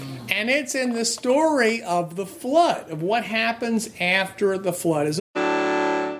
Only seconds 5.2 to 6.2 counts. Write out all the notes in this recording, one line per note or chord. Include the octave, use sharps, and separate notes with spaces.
A2 F#3 D4